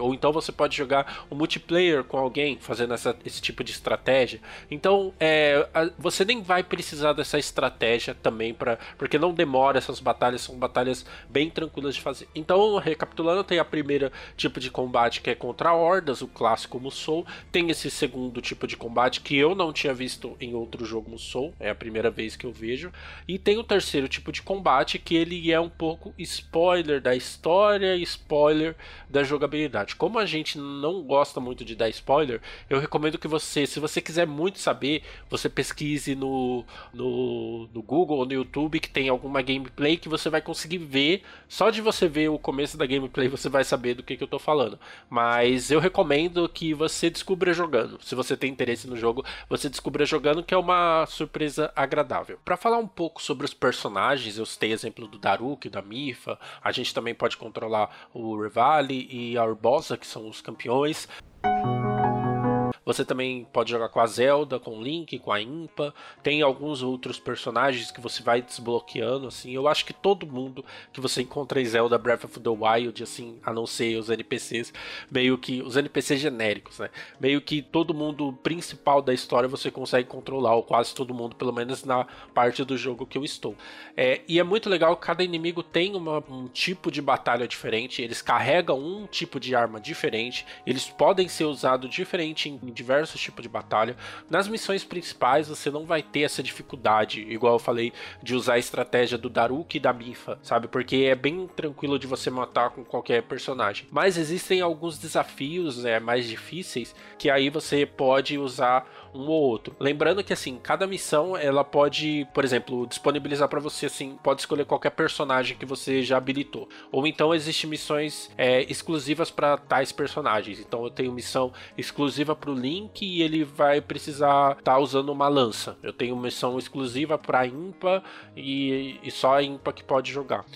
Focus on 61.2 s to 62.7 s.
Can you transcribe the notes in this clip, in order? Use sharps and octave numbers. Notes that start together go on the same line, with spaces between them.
G#3 F#5
B2
G#3
F#5
B2 G#5
B2
B3